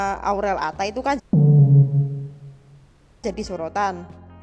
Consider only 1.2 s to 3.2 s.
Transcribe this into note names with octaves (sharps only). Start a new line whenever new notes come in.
D3
C#3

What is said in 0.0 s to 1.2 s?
Aurel Ata itu kan